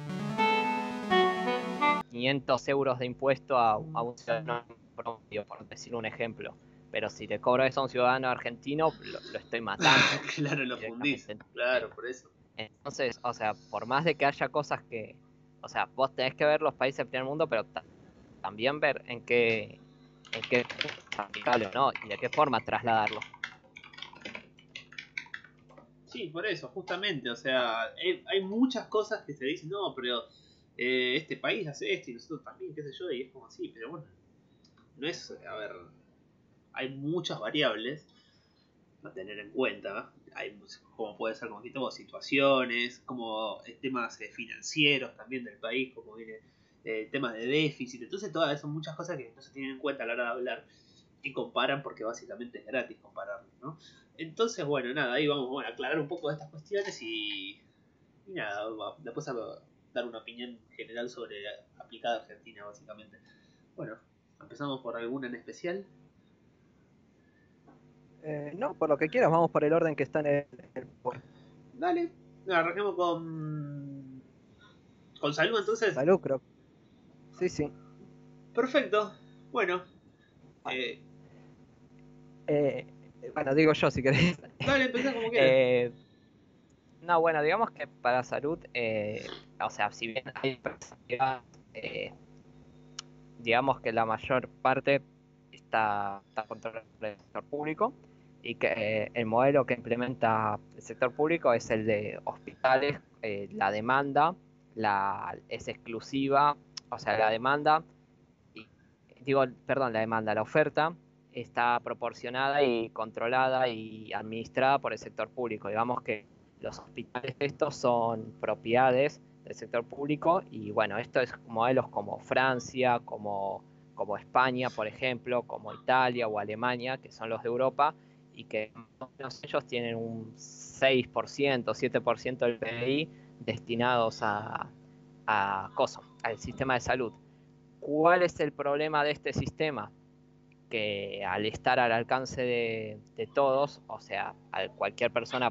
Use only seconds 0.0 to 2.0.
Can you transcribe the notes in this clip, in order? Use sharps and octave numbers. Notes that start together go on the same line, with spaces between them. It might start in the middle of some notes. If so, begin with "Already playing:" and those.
Already playing: D3
F#3
G#3
A3
G#3 B3 A4
G#3
F#3 A3 F#4
B3
D4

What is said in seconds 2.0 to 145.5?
500 euros de impuesto a, a un ciudadano promedio, por decir un ejemplo. pero si te cobro eso a un ciudadano argentino, lo, estoy matando. claro, lo fundís. Claro, por eso. Entonces, o sea, por más de que haya cosas que, o sea, vos tenés que ver los países del primer mundo, pero también ver en qué, en qué no y de qué forma trasladarlo. Sí, por eso, justamente, o sea, hay, muchas cosas que se dicen, no, pero eh, este país hace esto y nosotros también, qué sé yo, y es como así, pero bueno, no es, a ver, hay muchas variables a tener en cuenta, hay como puede ser como vos, situaciones, como temas eh, financieros también del país, como viene eh, temas de déficit, entonces todas son muchas cosas que no se tienen en cuenta a la hora de hablar y comparan porque básicamente es gratis compararlos, ¿no? Entonces, bueno, nada, ahí vamos a aclarar un poco de estas cuestiones y, y nada, después a dar una opinión general sobre aplicada Argentina, básicamente. Bueno, empezamos por alguna en especial. Eh, no, por lo que quieras, vamos por el orden que está en el. Dale, arranquemos con. con salud entonces. Salud, creo. Sí, sí. Perfecto. Bueno. Eh, eh, bueno, digo yo si querés. Dale, empezá como quieras. Eh, no, bueno, digamos que para salud, o sea, si bien hay digamos que la mayor parte está, está controlada por el sector público y que eh, el modelo que implementa el sector público es el de hospitales, eh, la demanda la, es exclusiva, o sea, la demanda, y, digo, perdón, la demanda, la oferta está proporcionada y controlada y administrada por el sector público. Digamos que los hospitales estos son propiedades del sector público y bueno, esto es modelos como Francia, como, como España, por ejemplo, como Italia o Alemania, que son los de Europa, y que ellos tienen un 6%, 7% del PIB destinados a, a COSO, al sistema de salud. ¿Cuál es el problema de este sistema? Que al estar al alcance de, todos, o sea, a cualquier persona